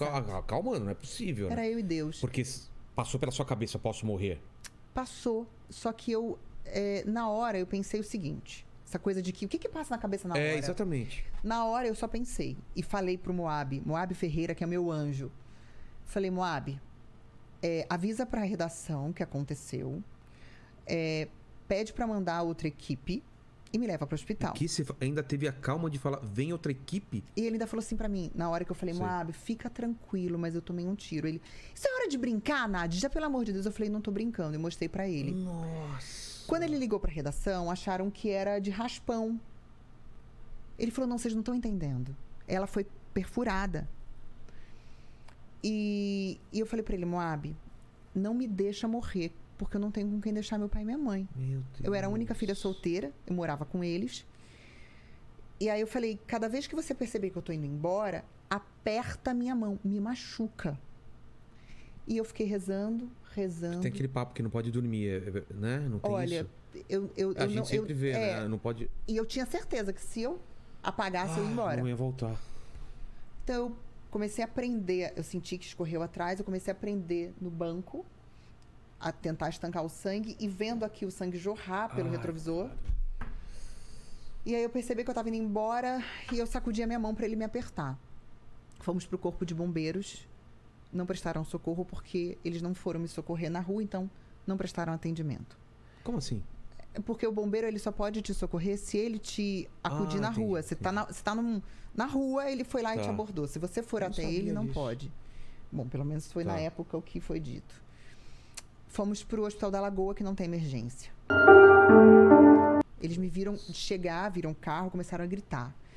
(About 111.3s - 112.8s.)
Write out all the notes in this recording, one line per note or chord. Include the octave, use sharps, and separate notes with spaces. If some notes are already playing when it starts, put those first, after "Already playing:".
Already playing: F6
G4
A3
D4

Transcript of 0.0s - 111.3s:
acal- acalmando, não é possível, né? Era eu e Deus. Porque passou pela sua cabeça, posso morrer. Passou. Só que eu, é, na hora, eu pensei o seguinte: essa coisa de que o que, que passa na cabeça na hora? É, exatamente. Na hora eu só pensei e falei pro Moab, Moab Ferreira, que é meu anjo. Falei, Moab, é, avisa pra redação que aconteceu, é, pede pra mandar outra equipe e me leva pro hospital. Que você ainda teve a calma de falar, vem outra equipe? E ele ainda falou assim pra mim, na hora que eu falei. Moab, fica tranquilo, mas eu tomei um tiro. Ele, isso é hora de brincar, Nádia? Já pelo amor de Deus, eu falei, não tô brincando. E mostrei pra ele. Nossa. Quando ele ligou pra redação, acharam que era de raspão. Ele falou: não, vocês não estão entendendo. Ela foi perfurada. E, e eu falei pra ele: Moab, não me deixa morrer, porque eu não tenho com quem deixar meu pai e minha mãe. Meu Deus. Eu era a única filha solteira, eu morava com eles. E aí eu falei: cada vez que você perceber que eu tô indo embora, aperta a minha mão, me machuca. E eu fiquei rezando, rezando. Tem aquele papo que não pode dormir, é- né? Não tem Olha, isso. eu, eu, A eu gente não. sempre eu, vê, é, né? Não pode... E eu tinha certeza que se eu apagasse eu ia embora. Ah, Não ia voltar. Então eu comecei a aprender, eu senti que escorreu atrás, eu comecei a aprender no banco a tentar estancar o sangue e vendo aqui o sangue jorrar pelo Ai, retrovisor. cara. E aí eu percebi que eu tava indo embora e eu sacudi a minha mão para ele me apertar. Fomos pro corpo de bombeiros. Não prestaram socorro porque eles não foram me socorrer na rua, então não prestaram atendimento. Como assim? Porque o bombeiro ele só pode te socorrer se ele te acudir Ah, na entendi, rua. Você tá, na, você tá num- na rua, ele foi lá e Tá. te abordou. Se você for Não até ele, não disso. pode. Bom, pelo menos foi Tá. na época o que foi dito. Fomos pro Hospital da Lagoa, que não tem emergência.